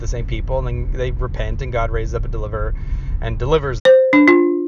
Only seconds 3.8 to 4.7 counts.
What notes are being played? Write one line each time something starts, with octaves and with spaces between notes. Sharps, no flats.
C5
D4
F4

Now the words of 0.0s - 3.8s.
the same people and then they repent and god raises up a deliverer and delivers